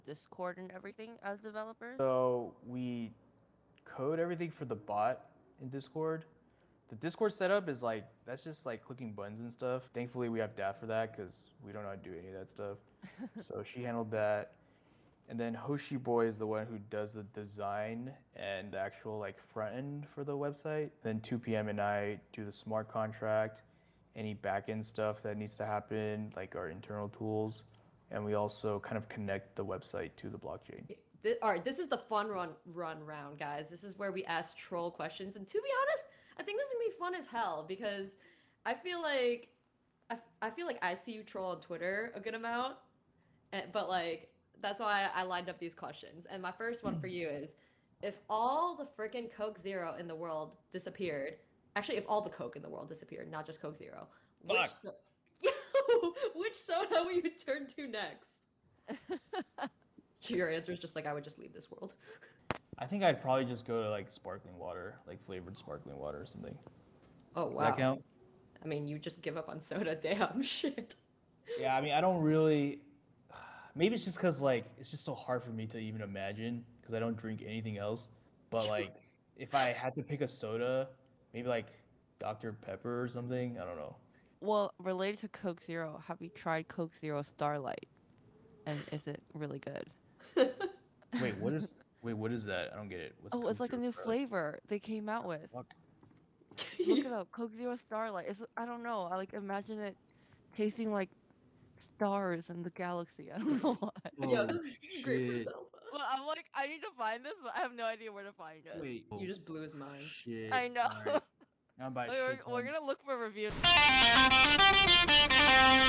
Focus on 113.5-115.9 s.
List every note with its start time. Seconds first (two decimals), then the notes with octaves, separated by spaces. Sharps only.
113.64 F4
113.77 D4
113.89 C4
114.02 A#3
114.15 C4
114.31 C4
114.44 D4
114.59 G4
114.73 G4
114.87 F4
115.08 D4
115.30 C4
115.38 D4
115.47 C4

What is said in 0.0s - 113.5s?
Discord and everything as developers? So we code everything for the bot in Discord. The Discord setup is like that's just like clicking buttons and stuff. Thankfully, we have Daff for that because we don't know how to do any of that stuff. so she handled that. And then Hoshiboy is the one who does the design and the actual like front end for the website. Then 2 p.m. and I do the smart contract, any back end stuff that needs to happen, like our internal tools. And we also kind of connect the website to the blockchain. Th- all right, this is the fun run run round, guys. This is where we ask troll questions, and to be honest, I think this is gonna be fun as hell because I feel like I feel like I see you troll on Twitter a good amount, and, but like that's why I lined up these questions. And my first one for hmm. you is, if all the freaking Coke Zero in the world disappeared, actually, if all the Coke in the world disappeared, not just Coke Zero, which so- which soda would you turn to next? Your answer is just like I would just leave this world. I think I'd probably just go to like sparkling water, like flavored sparkling water or something. Oh Does wow. that count? I mean, you just give up on soda. Damn shit. Yeah, I mean, I don't really. Maybe it's just because like it's just so hard for me to even imagine because I don't drink anything else. But like, if I had to pick a soda, maybe like Dr Pepper or something. I don't know. Well, related to Coke Zero, have you tried Coke Zero Starlight? And is it really good? Wait, what is? Wait, what is that? I don't get it. What's oh, it's like a new Starlight? flavor they came out with. Fuck. Look it up. Coke Zero Starlight. It's I don't know. I like imagine it tasting like stars in the galaxy. I don't know why. Yo, Oh, this is great for shit. Zelda. Well, I'm like, I need to find this, but I have no idea where to find it. Wait. You just blew his mind. Shit. I know. Alright. I'm by Wait, we're, we're gonna look for a review